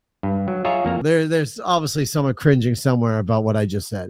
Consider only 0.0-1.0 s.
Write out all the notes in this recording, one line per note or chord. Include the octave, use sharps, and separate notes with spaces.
G2
F#3
F4 G#4 C#5 D#5 E5 A#5
F2 A#3 A#5